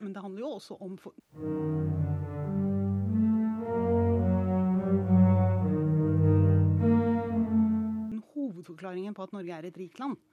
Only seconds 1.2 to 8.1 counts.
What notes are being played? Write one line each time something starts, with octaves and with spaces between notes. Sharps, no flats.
F#2 D#3
D3
D3
G2 G3
A3
F#2 A#3
F#3
G2 G3
F#3
D#3
G2 D#3
D#3
A#3
F#2
A3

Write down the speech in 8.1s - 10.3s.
hovedforklaringen på at Norge er et rikt land.